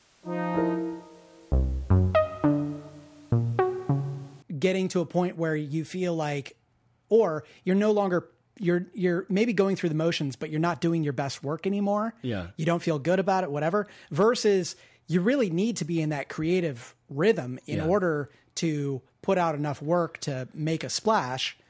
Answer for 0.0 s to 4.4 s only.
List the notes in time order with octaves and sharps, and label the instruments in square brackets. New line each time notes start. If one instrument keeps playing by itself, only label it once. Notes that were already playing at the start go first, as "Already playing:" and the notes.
[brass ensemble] F3 D#4
[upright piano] E4 A#4
[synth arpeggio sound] C2
F#2
D#5
D3
A#2
F#4
C#3